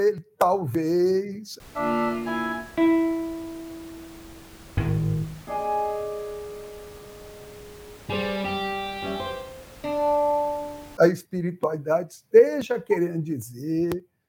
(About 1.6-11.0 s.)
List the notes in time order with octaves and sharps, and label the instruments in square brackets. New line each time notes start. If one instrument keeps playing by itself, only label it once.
[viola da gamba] D3 A#3 F4 [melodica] D4 E5
[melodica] E4 G#5
[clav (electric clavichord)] E4
[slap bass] G#1 A2 D#3
[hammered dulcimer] G#4 D5 D#5 G#5
[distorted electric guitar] G3 [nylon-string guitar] G#4 C5
[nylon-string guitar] G3 [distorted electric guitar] G4
[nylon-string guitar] G3 C#4 E5
C5
[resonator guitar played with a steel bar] D4